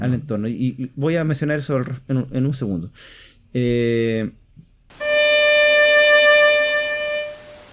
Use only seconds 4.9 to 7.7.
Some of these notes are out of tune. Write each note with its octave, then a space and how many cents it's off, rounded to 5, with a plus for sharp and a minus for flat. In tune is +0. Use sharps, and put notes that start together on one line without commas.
D5 +25